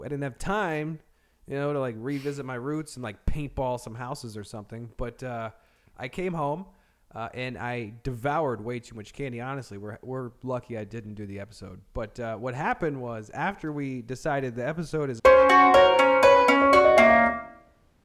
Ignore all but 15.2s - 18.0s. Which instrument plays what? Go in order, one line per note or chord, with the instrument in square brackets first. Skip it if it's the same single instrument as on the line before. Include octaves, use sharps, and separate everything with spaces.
[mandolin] C#4 [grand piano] C5
[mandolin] F#4
[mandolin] A#4 [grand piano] C#5
[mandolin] C#4
[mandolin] B4 [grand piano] C#5
[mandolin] C#4
[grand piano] C#5
[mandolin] F#4 [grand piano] D5
[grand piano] D#5
[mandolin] A#3 [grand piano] E5
[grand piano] F5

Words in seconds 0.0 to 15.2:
I didn't have time, you know, to like revisit my roots and like paintball some houses or something. But uh, I came home uh, and I devoured way too much candy. Honestly, we're we're lucky I didn't do the episode. But uh, what happened was after we decided the episode is